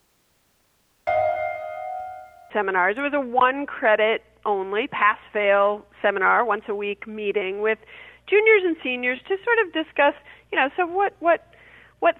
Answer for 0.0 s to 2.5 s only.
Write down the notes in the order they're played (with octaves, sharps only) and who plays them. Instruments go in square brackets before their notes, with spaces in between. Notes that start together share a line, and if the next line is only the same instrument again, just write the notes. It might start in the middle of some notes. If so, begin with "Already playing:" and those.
[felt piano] D#5 F5 F#5 C7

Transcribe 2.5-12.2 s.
seminars. It was a one credit only pass fail seminar, once a week meeting with juniors and seniors to sort of discuss. You know, so what what what